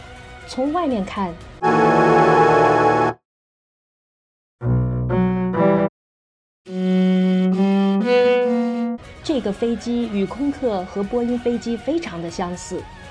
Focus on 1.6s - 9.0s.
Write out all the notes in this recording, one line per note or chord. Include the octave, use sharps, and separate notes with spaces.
D#2 A#2 E3 F#4 A4 G#5
B1
F#3
E3 G3
F#3
G3
B3
A#3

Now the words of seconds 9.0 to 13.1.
这个飞机与空客和波音飞机非常的相似，